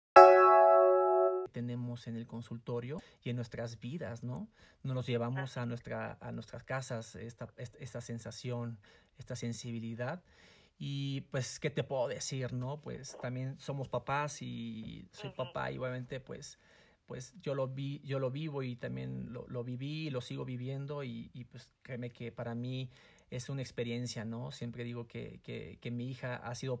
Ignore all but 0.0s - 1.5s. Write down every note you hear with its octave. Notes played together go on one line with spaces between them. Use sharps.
F#4 C#5 E5 G#5 E6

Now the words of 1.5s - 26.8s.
tenemos en el consultorio y en nuestras vidas, ¿no? Nos llevamos a, nuestra, a nuestras casas, esta, esta, sensación, esta sensibilidad. Y pues, ¿qué te puedo decir, no? Pues también somos papás y soy papá y obviamente pues pues yo lo vi, yo lo vivo y también lo, lo viví y lo sigo viviendo y, y, pues créeme que para mí es una experiencia, ¿no? Siempre digo que, que, que mi hija ha sido